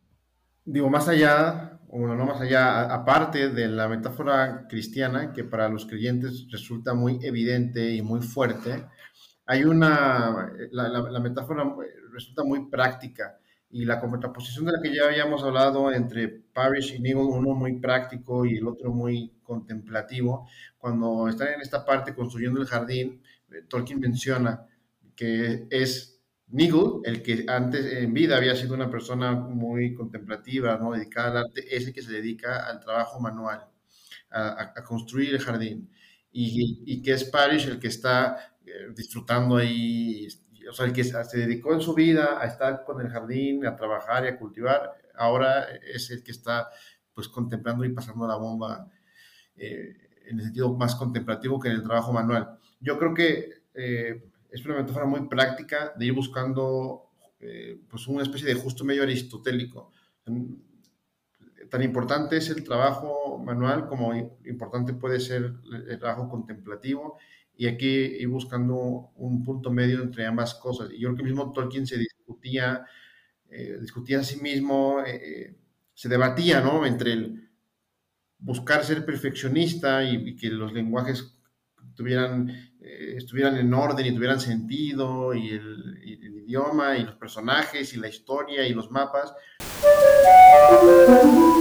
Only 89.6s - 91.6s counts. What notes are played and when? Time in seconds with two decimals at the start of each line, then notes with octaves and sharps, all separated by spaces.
89.84 D5
90.01 C#5
90.24 F#5
90.51 D5
90.70 F4
90.86 C5
91.07 B3
91.23 D4
91.36 E4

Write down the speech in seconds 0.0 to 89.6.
digo, más allá, o no más allá, aparte de la metáfora cristiana, que para los creyentes resulta muy evidente y muy fuerte, hay una, la, metáfora resulta muy práctica. Y la contraposición de la que ya habíamos hablado entre Parrish y Nigel, uno muy práctico y el otro muy contemplativo, cuando están en esta parte construyendo el jardín, eh, Tolkien menciona que es Nigel, el que antes en vida había sido una persona muy contemplativa, ¿no? dedicada al arte, es el que se dedica al trabajo manual, a, construir el jardín, y, que es Parrish el que está eh, disfrutando ahí, o sea, el que se dedicó en su vida a estar con el jardín, a trabajar y a cultivar, ahora es el que está pues contemplando y pasando la bomba eh, en el sentido más contemplativo que en el trabajo manual. Yo creo que eh, es una metáfora muy práctica de ir buscando pues una especie de justo medio aristotélico. Tan importante es el trabajo manual como importante puede ser el trabajo contemplativo y aquí ir buscando un punto medio entre ambas cosas. Y yo creo que mismo Tolkien se discutía, eh, discutía a sí mismo, eh, eh, se debatía, ¿no? Entre el buscar ser perfeccionista y, que los lenguajes tuvieran, estuvieran en orden y tuvieran sentido, y el, idioma, y los personajes, y la historia, y los mapas,